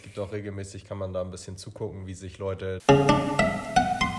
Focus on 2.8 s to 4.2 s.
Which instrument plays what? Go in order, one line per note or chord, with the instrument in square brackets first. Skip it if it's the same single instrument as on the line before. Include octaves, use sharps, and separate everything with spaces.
[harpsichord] C#3
D4
E5
F#5
C6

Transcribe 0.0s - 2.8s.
gibt auch regelmäßig, kann man da ein bisschen zugucken, wie sich Leute